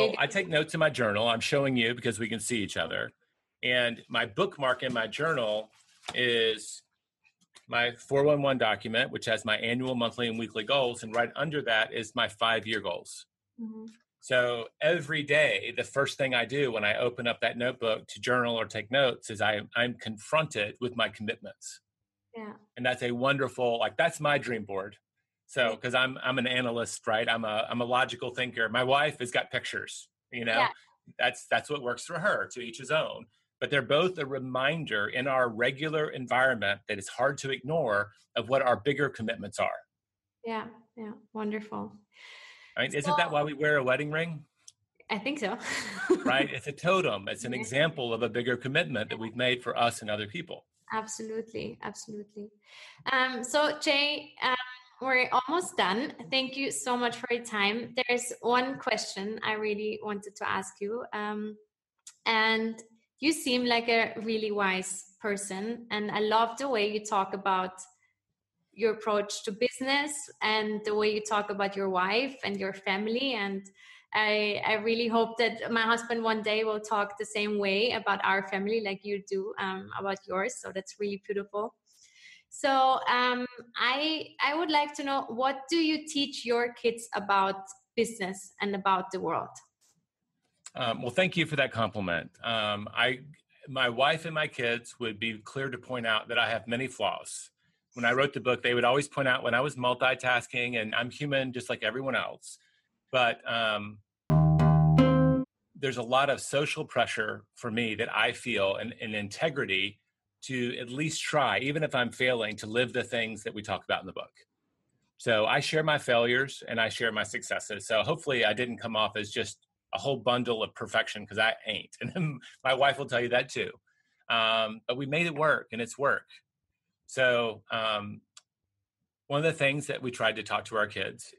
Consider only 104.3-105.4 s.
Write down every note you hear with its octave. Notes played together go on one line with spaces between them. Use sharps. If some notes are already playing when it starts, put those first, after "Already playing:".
Already playing: D#2
D#2
C4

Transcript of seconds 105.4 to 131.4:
there's a lot of social pressure for me that I feel and, and integrity to at least try, even if I'm failing, to live the things that we talk about in the book. So I share my failures and I share my successes. So hopefully I didn't come off as just a whole bundle of perfection because I ain't. And my wife will tell you that too. Um, but we made it work and it's work. So um, one of the things that we tried to talk to our kids